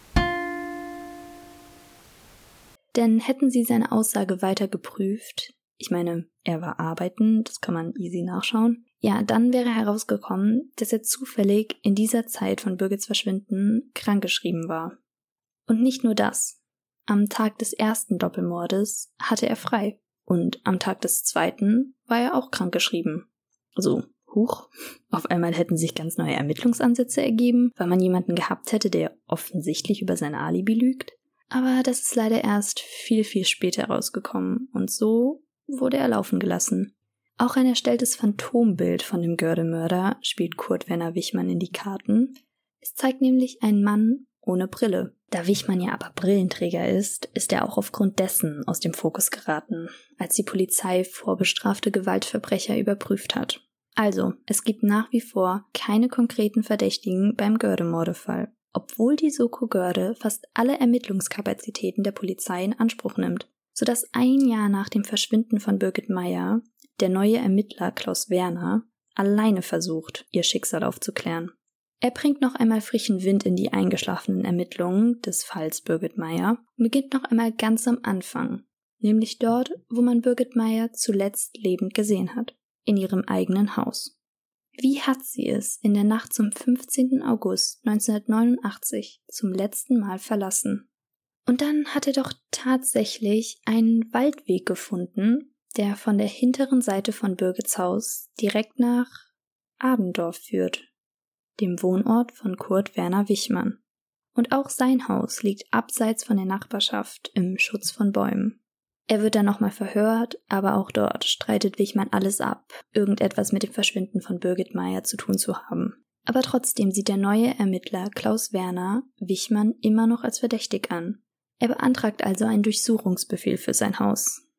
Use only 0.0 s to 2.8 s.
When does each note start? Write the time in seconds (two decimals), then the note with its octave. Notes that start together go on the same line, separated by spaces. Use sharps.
0.16 D4 F4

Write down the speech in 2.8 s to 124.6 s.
Denn hätten sie seine Aussage weiter geprüft, ich meine, er war arbeiten, das kann man easy nachschauen, ja, dann wäre herausgekommen, dass er zufällig in dieser Zeit von Birgits Verschwinden krankgeschrieben war. Und nicht nur das. Am Tag des ersten Doppelmordes hatte er frei. Und am Tag des zweiten war er auch krankgeschrieben. Also, huch, auf einmal hätten sich ganz neue Ermittlungsansätze ergeben, weil man jemanden gehabt hätte, der offensichtlich über sein Alibi lügt. Aber das ist leider erst viel, viel später rausgekommen und so wurde er laufen gelassen. Auch ein erstelltes Phantombild von dem Gördemörder spielt Kurt Werner Wichmann in die Karten. Es zeigt nämlich einen Mann ohne Brille. Da Wichmann ja aber Brillenträger ist, ist er auch aufgrund dessen aus dem Fokus geraten, als die Polizei vorbestrafte Gewaltverbrecher überprüft hat. Also, es gibt nach wie vor keine konkreten Verdächtigen beim Görde-Mordefall, obwohl die Soko Görde fast alle Ermittlungskapazitäten der Polizei in Anspruch nimmt, sodass ein Jahr nach dem Verschwinden von Birgit Meyer der neue Ermittler Klaus Werner alleine versucht, ihr Schicksal aufzuklären. Er bringt noch einmal frischen Wind in die eingeschlafenen Ermittlungen des Falls Birgit Meyer und beginnt noch einmal ganz am Anfang, nämlich dort, wo man Birgit Meyer zuletzt lebend gesehen hat, in ihrem eigenen Haus. Wie hat sie es in der Nacht zum 15. August 1989 zum letzten Mal verlassen? Und dann hat er doch tatsächlich einen Waldweg gefunden, der von der hinteren Seite von Birgits Haus direkt nach Adendorf führt, dem Wohnort von Kurt Werner Wichmann. Und auch sein Haus liegt abseits von der Nachbarschaft im Schutz von Bäumen. Er wird dann nochmal verhört, aber auch dort streitet Wichmann alles ab, irgendetwas mit dem Verschwinden von Birgit Meyer zu tun zu haben. Aber trotzdem sieht der neue Ermittler Klaus Werner Wichmann immer noch als verdächtig an. Er beantragt also einen Durchsuchungsbefehl für sein Haus.